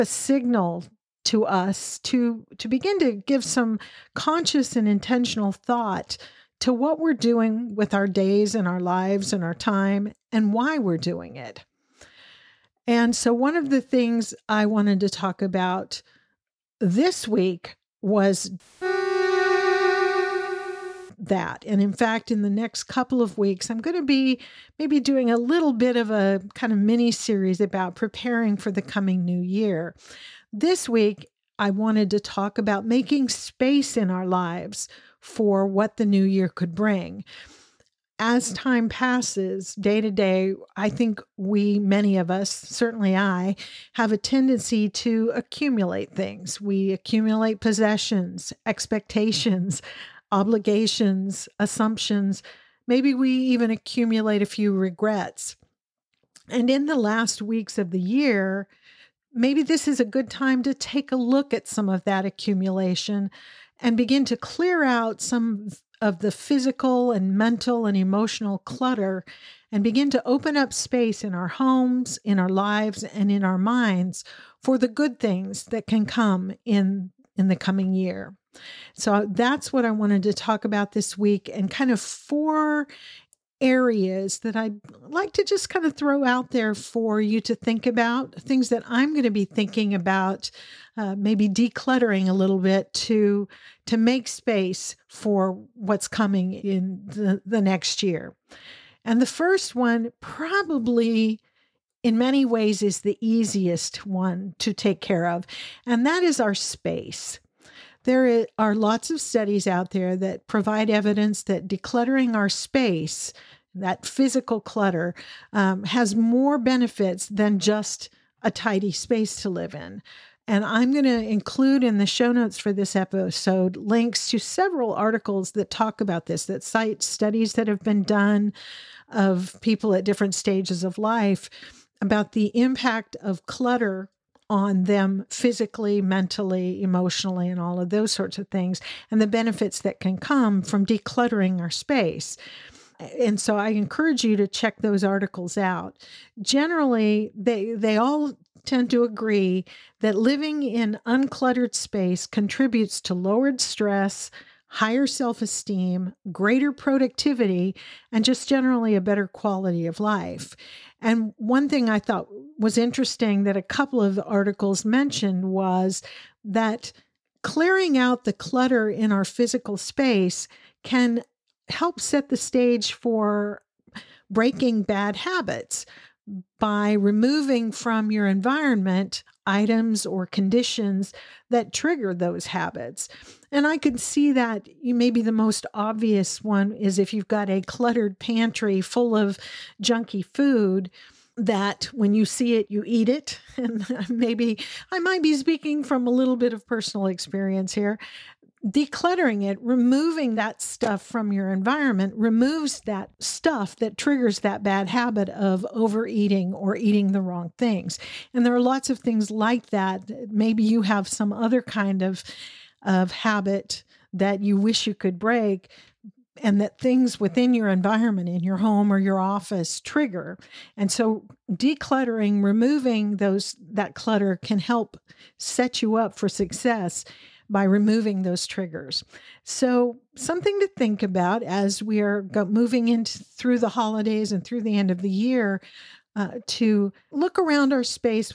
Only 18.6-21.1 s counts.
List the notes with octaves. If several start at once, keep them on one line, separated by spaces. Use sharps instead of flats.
F#4 G4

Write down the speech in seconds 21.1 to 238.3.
that. And in fact, in the next couple of weeks, I'm going to be maybe doing a little bit of a kind of mini series about preparing for the coming new year. This week I wanted to talk about making space in our lives for what the new year could bring. As time passes, day to day, I think we, many of us, certainly I, have a tendency to accumulate things. We accumulate possessions, expectations, obligations, assumptions. Maybe we even accumulate a few regrets. And in the last weeks of the year, maybe this is a good time to take a look at some of that accumulation and begin to clear out some of the physical and mental and emotional clutter and begin to open up space in our homes, in our lives, and in our minds for the good things that can come in in the coming year. So that's what I wanted to talk about this week and kind of four areas that I'd like to just kind of throw out there for you to think about, things that I'm going to be thinking about, uh, maybe decluttering a little bit to to make space for what's coming in the, the next year. And the first one probably in many ways is the easiest one to take care of, and that is our space. There are lots of studies out there that provide evidence that decluttering our space, that physical clutter, um, has more benefits than just a tidy space to live in. And I'm going to include in the show notes for this episode links to several articles that talk about this, that cite studies that have been done of people at different stages of life about the impact of clutter on them physically, mentally, emotionally, and all of those sorts of things, and the benefits that can come from decluttering our space. And so I encourage you to check those articles out. Generally, they they all tend to agree that living in uncluttered space contributes to lowered stress, higher self esteem, greater productivity, and just generally a better quality of life. And one thing I thought was interesting that a couple of the articles mentioned was that clearing out the clutter in our physical space can help set the stage for breaking bad habits by removing from your environment items or conditions that trigger those habits. And I could see that maybe the most obvious one is if you've got a cluttered pantry full of junky food that when you see it, you eat it. And maybe I might be speaking from a little bit of personal experience here decluttering it, removing that stuff from your environment, removes that stuff that triggers that bad habit of overeating or eating the wrong things. And there are lots of things like that. Maybe you have some other kind of, of habit that you wish you could break. And that things within your environment, in your home or your office, trigger. And so, decluttering, removing those that clutter can help set you up for success by removing those triggers. So, something to think about as we are moving into through the holidays and through the end of the year uh, to look around our space